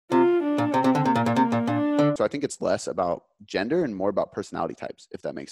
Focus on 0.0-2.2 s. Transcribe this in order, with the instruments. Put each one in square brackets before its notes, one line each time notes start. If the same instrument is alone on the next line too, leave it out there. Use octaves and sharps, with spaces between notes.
[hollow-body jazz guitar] C3 [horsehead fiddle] F4
[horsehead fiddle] D4
[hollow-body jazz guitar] A#2
[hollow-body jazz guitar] C3 [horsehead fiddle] C4
[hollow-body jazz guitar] C3
D3
[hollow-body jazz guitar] C3 [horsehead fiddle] A#3
[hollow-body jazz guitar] A#2
A#2
C3
A#2
[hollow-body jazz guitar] A#2 [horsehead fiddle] D4
[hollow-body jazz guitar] D3